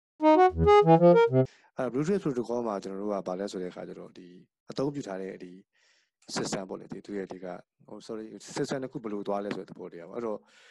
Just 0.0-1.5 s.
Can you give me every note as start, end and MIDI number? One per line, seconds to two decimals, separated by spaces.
0.22 0.35 63
0.36 0.46 66
0.52 0.63 40
0.66 0.79 68
0.84 0.95 52
0.98 1.12 53
1.14 1.24 70
1.30 1.40 48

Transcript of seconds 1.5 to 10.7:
အဲ့ blue trace protocol မှာကျွန်တော်တို့ကဗာလဲဆိုတဲ့အခါကျတော့ဒီ အသုံးပြုထားတဲ့ဒီ system ပေါ့လေဒီသူရဲ့ဒီက ဟို sorry system တစ်ခုဘယ်လိုသွားလဲဆိုတဲ့သဘောတရားပေါ့အဲ့တော့